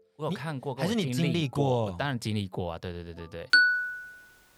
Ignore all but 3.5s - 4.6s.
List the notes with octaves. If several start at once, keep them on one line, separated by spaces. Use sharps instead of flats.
F#6